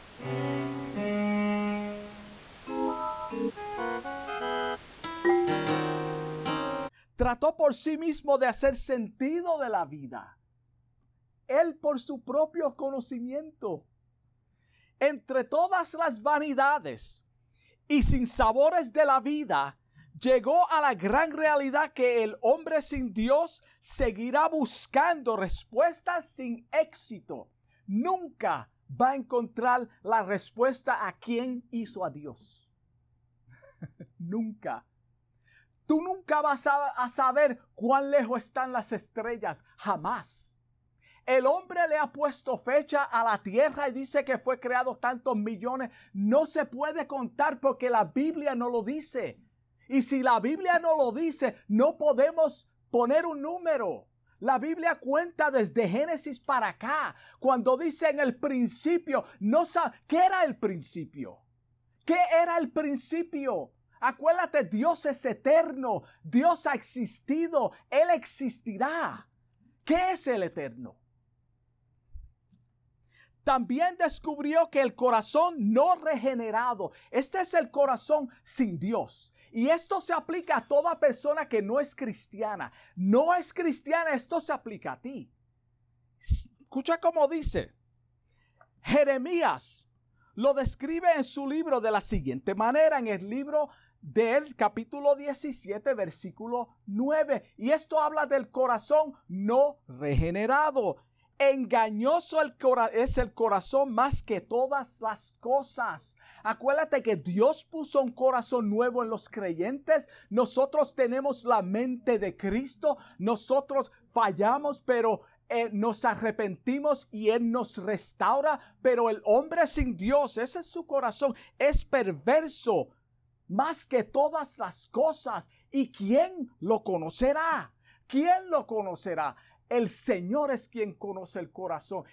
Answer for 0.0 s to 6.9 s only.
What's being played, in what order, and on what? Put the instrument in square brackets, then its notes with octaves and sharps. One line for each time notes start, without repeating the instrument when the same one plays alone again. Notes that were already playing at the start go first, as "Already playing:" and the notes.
[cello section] C3 B3 C#4
G#3
[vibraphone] C4 E4 G#4 C5 G#5 A#5
D#5 A5 B5 D#6 E6
G#3 B3 C#4 A4 A#4
[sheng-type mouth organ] G#4 G#5
A#3 F4 B4 F#5 C#6
C#4 F#5
G#4 F5 F#5 D#6 E6 G6
B3 G#4 E5 F#6 G6
[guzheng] E4
[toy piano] F4 G5
[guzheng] D#3 G3 C#4
D#3 C4 F#4
C4 C#4 D#4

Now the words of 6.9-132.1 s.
Trató por sí mismo de hacer sentido de la vida él por su propio conocimiento. Entre todas las vanidades y sin sabores de la vida, llegó a la gran realidad que el hombre sin Dios seguirá buscando respuestas sin éxito. Nunca va a encontrar la respuesta a quién hizo a Dios. nunca. Tú nunca vas a, a, saber cuán lejos están las estrellas. Jamás. El hombre le ha puesto fecha a la tierra y dice que fue creado tantos millones. No se puede contar porque la Biblia no lo dice. Y si la Biblia no lo dice, no podemos poner un número. La Biblia cuenta desde Génesis para acá, cuando dice en el principio, no sabe, ¿qué era el principio? ¿Qué era el principio? Acuérdate, Dios es eterno, Dios ha existido, Él existirá. ¿Qué es el eterno? También descubrió que el corazón no regenerado, este es el corazón sin Dios. Y esto se aplica a toda persona que no es cristiana. No es cristiana, esto se aplica a ti. Escucha cómo dice. Jeremías lo describe en su libro de la siguiente manera, en el libro del capítulo 17, versículo 9. Y esto habla del corazón no regenerado. Engañoso el es el corazón más que todas las cosas. Acuérdate que Dios puso un corazón nuevo en los creyentes. Nosotros tenemos la mente de Cristo. Nosotros fallamos, pero eh, nos arrepentimos y Él nos restaura. Pero el hombre sin Dios, ese es su corazón, es perverso más que todas las cosas. ¿Y quién lo conocerá? ¿Quién lo conocerá? El Señor es quien conoce el corazón.